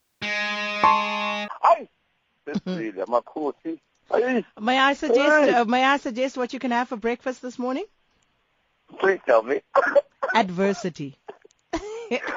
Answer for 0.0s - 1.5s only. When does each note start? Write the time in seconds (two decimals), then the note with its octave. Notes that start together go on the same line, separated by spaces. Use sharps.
0.22 G#3
0.84 A5 C6 C#6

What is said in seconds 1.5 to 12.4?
I, mm-hmm. May I suggest? Uh, may I suggest what you can have for breakfast this morning? Please tell me. Adversity.